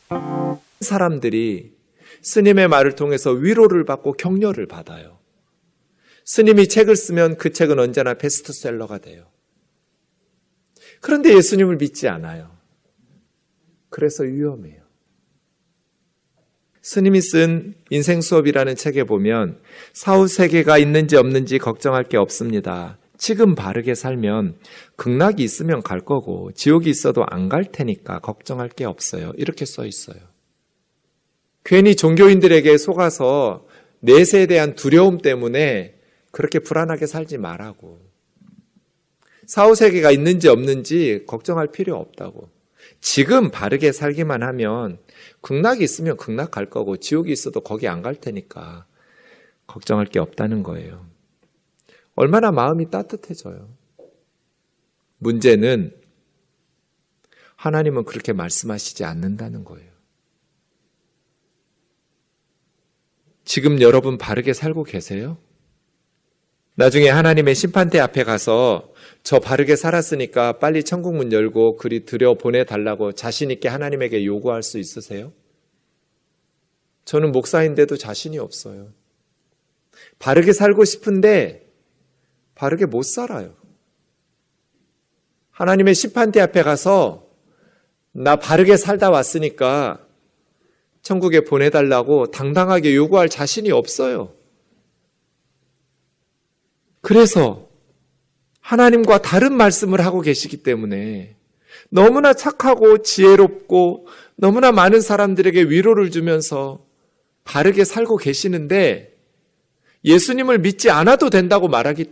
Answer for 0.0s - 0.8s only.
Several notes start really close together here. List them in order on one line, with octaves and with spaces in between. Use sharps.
F3 C4 D3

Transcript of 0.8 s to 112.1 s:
사람들이 스님의 말을 통해서 위로를 받고 격려를 받아요. 스님이 책을 쓰면 그 책은 언제나 베스트셀러가 돼요. 그런데 예수님을 믿지 않아요. 그래서 위험해요. 스님이 쓴 인생 수업이라는 책에 보면 사후 세계가 있는지 없는지 걱정할 게 없습니다. 지금 바르게 살면 극락이 있으면 갈 거고 지옥이 있어도 안갈 테니까 걱정할 게 없어요. 이렇게 써 있어요. 괜히 종교인들에게 속아서 내세에 대한 두려움 때문에 그렇게 불안하게 살지 말라고. 사후세계가 있는지 없는지 걱정할 필요 없다고. 지금 바르게 살기만 하면 극락이 있으면 극락 갈 거고 지옥이 있어도 거기 안갈 테니까 걱정할 게 없다는 거예요. 얼마나 마음이 따뜻해져요. 문제는 하나님은 그렇게 말씀하시지 않는다는 거예요. 지금 여러분 바르게 살고 계세요? 나중에 하나님의 심판대 앞에 가서 저 바르게 살았으니까 빨리 천국 문 열고 그리 들여 보내달라고 자신있게 하나님에게 요구할 수 있으세요? 저는 목사인데도 자신이 없어요. 바르게 살고 싶은데 바르게 못 살아요. 하나님의 심판대 앞에 가서 나 바르게 살다 왔으니까 천국에 보내달라고 당당하게 요구할 자신이 없어요. 그래서 하나님과 다른 말씀을 하고 계시기 때문에 너무나 착하고 지혜롭고 너무나 많은 사람들에게 위로를 주면서 바르게 살고 계시는데 예수님을 믿지 않아도 된다고 말하기